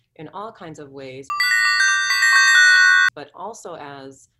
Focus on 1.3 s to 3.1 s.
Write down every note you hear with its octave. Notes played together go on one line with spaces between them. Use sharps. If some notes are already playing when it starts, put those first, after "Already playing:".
Already playing: D6
F#6 B6
A#6
D6
G6
D6
C#6 B6
A#6
C#6 G6
A#6
F#6
F#6